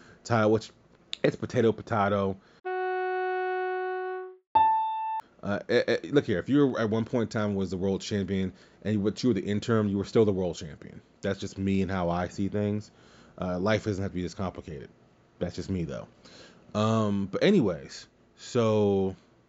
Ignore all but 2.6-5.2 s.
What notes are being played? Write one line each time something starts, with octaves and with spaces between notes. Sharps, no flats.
F#4
A5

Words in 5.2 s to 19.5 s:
Uh, eh, eh, look here, if you were at one point in time was the world champion and what you were the interim, you were still the world champion. That's just me and how I see things. Uh, life doesn't have to be this complicated. That's just me though. Um, but anyways, so